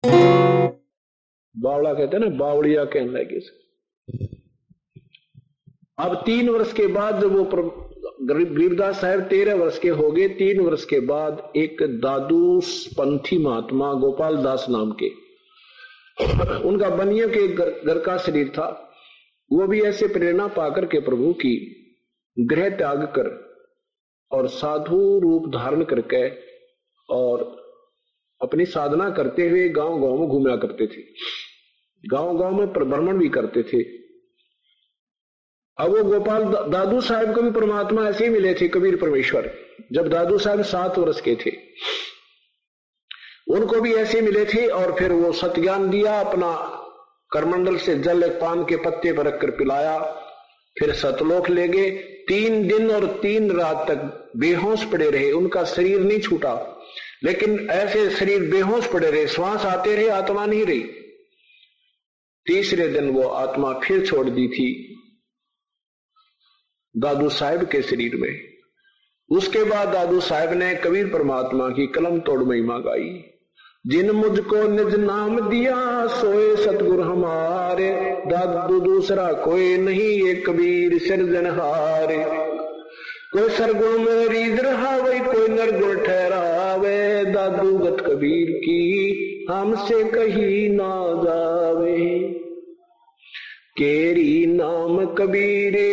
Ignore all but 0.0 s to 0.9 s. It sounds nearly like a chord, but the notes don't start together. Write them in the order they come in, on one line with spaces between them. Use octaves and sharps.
B3 C#3 F4 E3 F#3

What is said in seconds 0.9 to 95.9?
बावड़ा कहते हैं ना, बावड़िया कहने लगे अब तीन वर्ष के बाद जब वो गरीबदास साहब तेरह वर्ष के हो गए, तीन वर्ष के बाद एक दादू पंथी महात्मा गोपाल दास नाम के। उनका बनिया के घर का शरीर था। वो भी ऐसे प्रेरणा पाकर के प्रभु की ग्रह त्याग कर और साधु रूप धारण करके और अपनी साधना करते हुए गाँव गाँव में घूमया करते थे। गाँव गाँव में भ्रमण भी करते थे। अब वो गोपाल दादू साहब को भी परमात्मा ऐसे ही मिले थे, कबीर परमेश्वर, जब दादू साहब सात वर्ष के थे। उनको भी ऐसे मिले थे और फिर वो सत्यान दिया, अपना करमंडल से जल एक पान के पत्ते पर रखकर पिलाया। फिर सतलोक ले गए। तीन दिन और तीन रात तक बेहोश पड़े रहे। उनका शरीर नहीं छूटा। लेकिन ऐसे शरीर बेहोश पड़े रहे। श्वास आते रहे, आत्मा नहीं रही। तीसरे दिन वो आत्मा फिर छोड़ दी थी। दादू साहेब के शरीर में। उसके बाद दादू साहेब ने कबीर परमात्मा की कलम तोड़ महिमा गाई। जिन मुझको निज नाम दिया, सोए सतगुरु हमारे। दादू दूसरा कोई नहीं, ये कबीर सिरजनहारे कोई सरगुण में रीद रहा वही कोई नरगुण ठहरावे। दादू गत कबीर की, हमसे कही ना जावे। केरी नाम कबीर